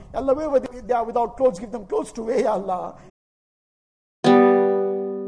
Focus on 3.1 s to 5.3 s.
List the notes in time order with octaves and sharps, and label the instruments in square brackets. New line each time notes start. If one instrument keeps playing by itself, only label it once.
[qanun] G3 B3